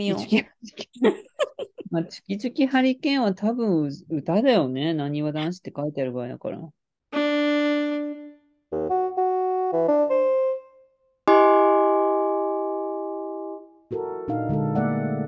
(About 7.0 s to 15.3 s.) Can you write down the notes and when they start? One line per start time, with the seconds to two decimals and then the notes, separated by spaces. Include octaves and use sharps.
7.13 D4
8.72 D#2
8.90 F#4
9.17 F#4
9.73 E3
9.88 D4
10.10 C5
11.28 E4 G4 D#5 G#5 C6 D6
13.91 E4 F#4 A4 A#4
14.28 A#2 D4 D#4 F5
14.49 D3 G#3 D4 A4
14.75 A3 A#3 G#4 D5 E5 F#5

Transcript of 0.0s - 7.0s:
見よう。チュキチュキまあ、チュキチュキハリケーンは多分歌だよね。なにわ男子って書いてある場合だから。